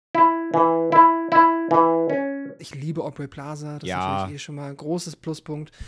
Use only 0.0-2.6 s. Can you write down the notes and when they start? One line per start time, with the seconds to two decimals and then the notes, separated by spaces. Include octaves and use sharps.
0.15 E4
0.54 E3
0.92 E4
1.32 E4
1.71 E3
2.10 C#4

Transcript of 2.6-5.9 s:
Ich liebe Aubrey Plaza. Das Ja. ist natürlich eh schon mal ein großes Pluspunkt.